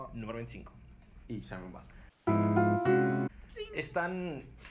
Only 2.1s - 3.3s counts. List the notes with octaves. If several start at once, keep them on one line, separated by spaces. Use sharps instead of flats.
G#2 F3 G#3 B3 D#4 E4
F4
C3 E3 G#3 C#4 F#4